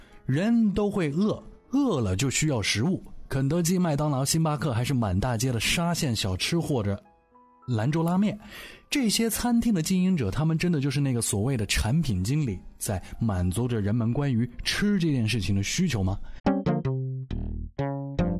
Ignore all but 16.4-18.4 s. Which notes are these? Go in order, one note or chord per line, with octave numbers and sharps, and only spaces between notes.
G3 C4 C#4
D3 F3 A#3
C3
D#1
C#3
F1 G2 F3